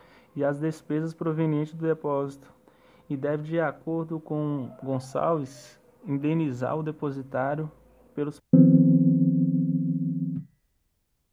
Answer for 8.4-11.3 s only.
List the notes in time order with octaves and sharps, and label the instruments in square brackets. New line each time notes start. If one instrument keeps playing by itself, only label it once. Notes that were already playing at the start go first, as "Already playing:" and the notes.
[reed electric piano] D#3 F3 B3 C4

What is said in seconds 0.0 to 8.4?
e as despesas provenientes do depósito e deve, de acordo com Gonçalves, indenizar o depositário pelos